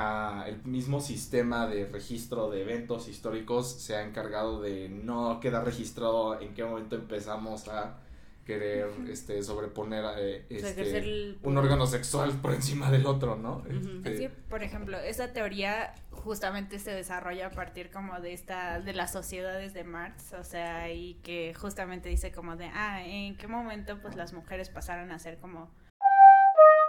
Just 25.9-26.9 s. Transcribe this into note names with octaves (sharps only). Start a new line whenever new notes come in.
G5
D#5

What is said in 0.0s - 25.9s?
el mismo sistema de registro de eventos históricos se ha encargado de no quedar registrado en qué momento empezamos a querer este sobreponer eh, este, un órgano sexual por encima del otro, ¿no? Este, por ejemplo, esa teoría justamente se desarrolla a partir como de esta de las sociedades de Marx, o sea, y que justamente dice como de, ah, ¿en qué momento pues las mujeres pasaron a ser como